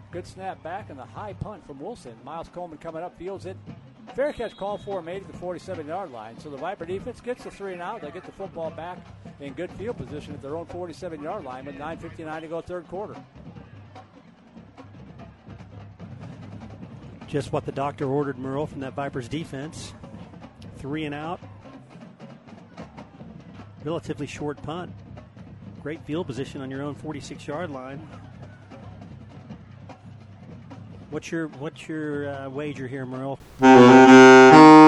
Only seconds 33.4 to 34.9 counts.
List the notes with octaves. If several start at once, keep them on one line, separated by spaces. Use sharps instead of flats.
C3
B2
C3
C3
D#3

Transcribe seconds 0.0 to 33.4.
Good snap back and the high punt from Wilson. Miles Coleman coming up, fields it. Fair catch call for, made to the 47 yard line. So the Viper defense gets the three and out. They get the football back in good field position at their own 47 yard line with 9.59 to go, third quarter. Just what the doctor ordered, Merle, from that Vipers defense. Three and out. Relatively short punt. Great field position on your own 46 yard line. What's your what's your uh, wager here, Merle?